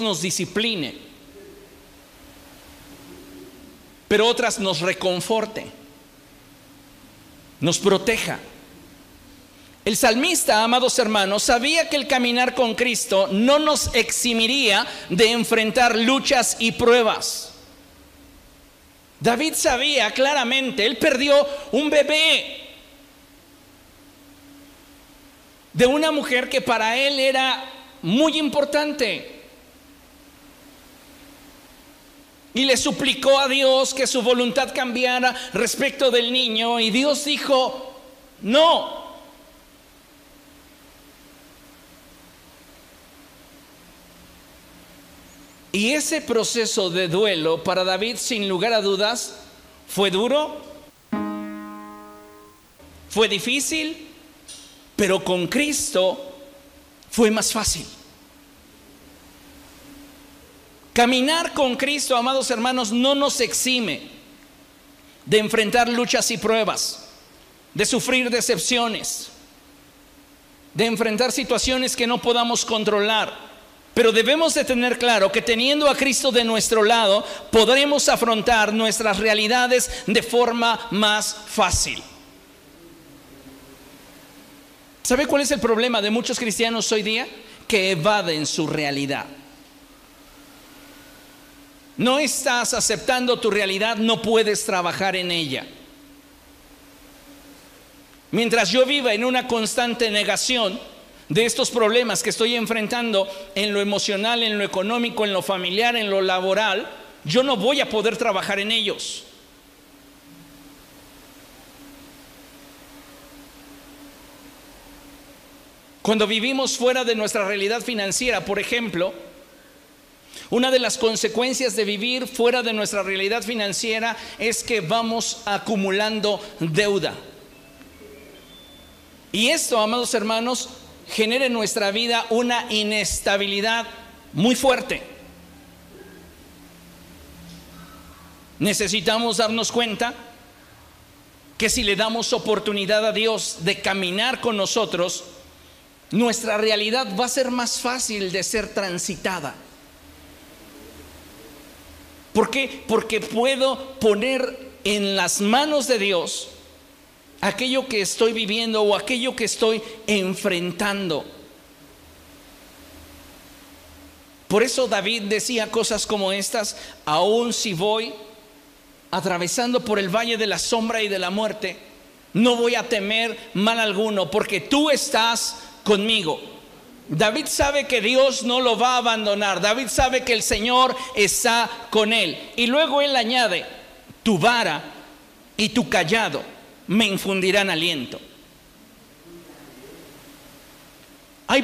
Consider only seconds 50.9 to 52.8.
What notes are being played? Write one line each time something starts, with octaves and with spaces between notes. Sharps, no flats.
G#3 D#4